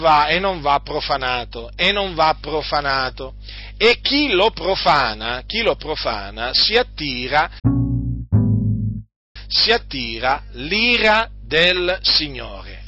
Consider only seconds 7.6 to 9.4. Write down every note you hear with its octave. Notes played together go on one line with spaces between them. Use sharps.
A#1 B2 C#4
G#1 A2 G3 B3